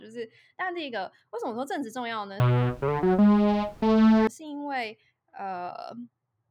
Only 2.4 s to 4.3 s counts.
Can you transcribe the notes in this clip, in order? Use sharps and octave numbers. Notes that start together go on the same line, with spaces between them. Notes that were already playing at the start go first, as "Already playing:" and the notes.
Already playing: B2
C#3
D3
F#3
G#3
A3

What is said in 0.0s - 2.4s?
就是，但第一个为什么说正直重要呢？